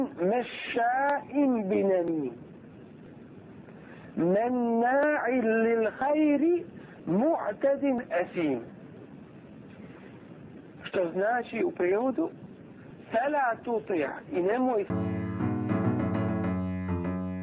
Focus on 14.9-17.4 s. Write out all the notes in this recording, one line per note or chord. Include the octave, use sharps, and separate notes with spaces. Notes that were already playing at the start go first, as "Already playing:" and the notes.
Already playing: F#2 A2
G#2 B2
F#2 A2
G#2 B2
F#2 A2
F#2 A2
F#2 A2
F#2
F2
F#2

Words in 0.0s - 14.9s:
مشاء بنميم مناع للخير معتد أثيم što znači u prijevodu fela tutija i nemoj